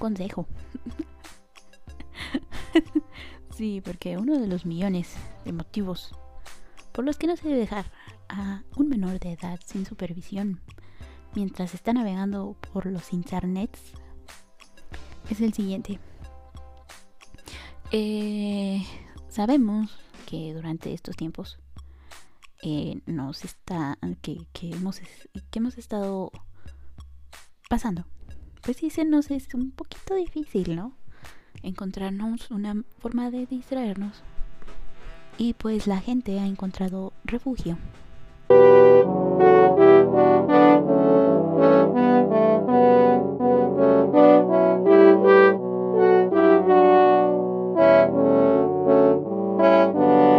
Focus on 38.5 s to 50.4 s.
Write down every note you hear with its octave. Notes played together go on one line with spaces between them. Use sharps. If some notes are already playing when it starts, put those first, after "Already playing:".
Already playing: E2 B2 F#3 G4 B4
E2 C#3 F#3
F#4 A4
E2 B2 G3 E4 G4
D4 F#4
E2 D3 F#3 B3 D4
A3 C#4
G2 E3 G3
A3 C#4
G2 E3 G3 B3
A3
F#2 C#3 G3 B3
F#2 C#3 G3 B3
A3 C#4
B2 F#3 B3 D4
C#4 E4
A2 G3 E4 G4
G4 B4
B2 F#3
F#4 A4
G2 F#3 E4 G4
D4 F#4
B2 F#3
E2 B2 G3 C#4 E4
A3 C#4
F#2 D3 F#3
A3 C#4
A2 G3
C#4 E4
G2 D3 F#3 B3 D4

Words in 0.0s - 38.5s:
consejo. sí, porque uno de los millones de motivos por los que no se debe dejar a un menor de edad sin supervisión mientras está navegando por los internets es el siguiente. Eh, sabemos que durante estos tiempos eh, nos está que, hemos que hemos estado pasando. Pues sí se nos es un poquito difícil no encontrarnos una forma de distraernos. Y pues la gente ha encontrado refugio